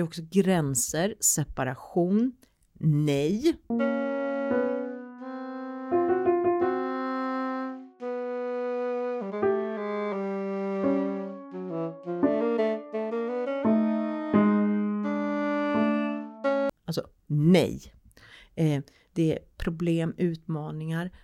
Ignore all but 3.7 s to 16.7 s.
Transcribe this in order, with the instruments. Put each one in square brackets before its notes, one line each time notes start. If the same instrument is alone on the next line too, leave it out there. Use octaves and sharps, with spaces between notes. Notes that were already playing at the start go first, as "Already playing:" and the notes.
Already playing: [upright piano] A#3
[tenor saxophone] C#4
[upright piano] B3
[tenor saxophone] C4
[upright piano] F4
F#4
F4
F4
[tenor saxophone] C4 [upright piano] F#4
[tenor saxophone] B3
G3
G#3
[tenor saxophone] A3 [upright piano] G4
[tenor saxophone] G#3
G3
[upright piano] C#4
[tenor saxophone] F#3
E3
F3
[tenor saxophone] A3 [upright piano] D4
[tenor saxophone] A#3
A3
A3
A#3
B3
C#4
[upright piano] A3 [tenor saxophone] D#4
[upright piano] G#3
[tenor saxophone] D4
[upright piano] A3
[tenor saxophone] C#4